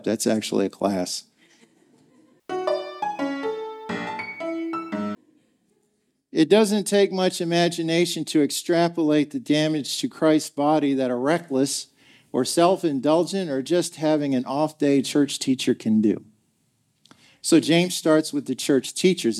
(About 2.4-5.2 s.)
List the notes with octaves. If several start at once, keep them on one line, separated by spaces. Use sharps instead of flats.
F#4
D5
G#5
C#4
A4
A#1
A5
C#7
E4
E6
G#2